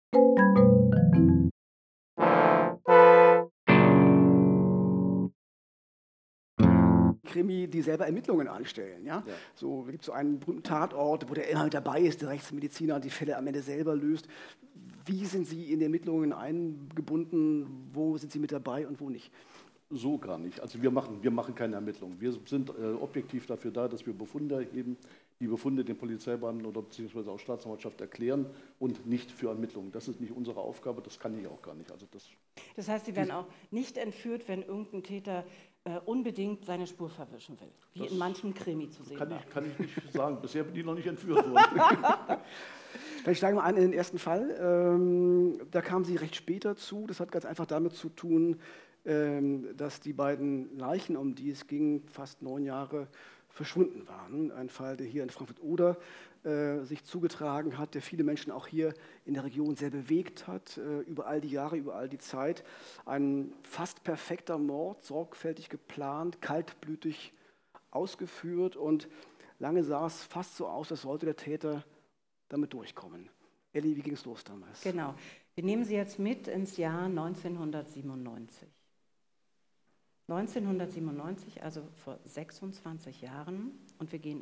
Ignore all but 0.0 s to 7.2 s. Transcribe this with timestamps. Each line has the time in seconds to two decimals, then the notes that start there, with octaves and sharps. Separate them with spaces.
0.13 A#3 C#4 B4 C5 G#5
0.37 G3 B5 G#6
0.55 F#2 B2 G3 A3 B4 C5
0.92 D#3 F3
1.13 F2 C4 E4
1.29 F2
2.19 D2 A#2 E3 F3 A3
2.88 F3 A4 B4
3.68 F#2 A#2 C#3 D4
6.59 F2 A2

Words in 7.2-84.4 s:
Krimi, die selber Ermittlungen anstellen. Ja? ja. So gibt es so einen berühmten Tatort, wo der immer mit dabei ist, der Rechtsmediziner die Fälle am Ende selber löst. Wie sind Sie in die Ermittlungen eingebunden? Wo sind Sie mit dabei und wo nicht? So gar nicht. Also wir machen, wir machen keine Ermittlungen. Wir sind äh, objektiv dafür da, dass wir Befunde erheben, die Befunde den Polizeibeamten oder beziehungsweise auch Staatsanwaltschaft erklären und nicht für Ermittlungen. Das ist nicht unsere Aufgabe, das kann ich auch gar nicht. Also das, das heißt, Sie werden auch nicht entführt, wenn irgendein Täter äh, unbedingt seine Spur verwischen will, wie in manchen Krimi zu sehen kann war. Ich, kann ich nicht sagen. Bisher bin ich noch nicht entführt worden. Vielleicht steigen wir ein in den ersten Fall. Ähm, da kamen Sie recht spät dazu. Das hat ganz einfach damit zu tun, ähm, dass die beiden Leichen, um die es ging, fast neun Jahre verschwunden waren. Ein Fall, der hier in Frankfurt-Oder äh, sich zugetragen hat, der viele Menschen auch hier in der Region sehr bewegt hat, äh, über all die Jahre, über all die Zeit. Ein fast perfekter Mord, sorgfältig geplant, kaltblütig ausgeführt und lange sah es fast so aus, als sollte der Täter damit durchkommen. Elli, wie ging es los damals? Genau. Wir nehmen Sie jetzt mit ins Jahr 1997. 1997, also vor 26 Jahren, und wir gehen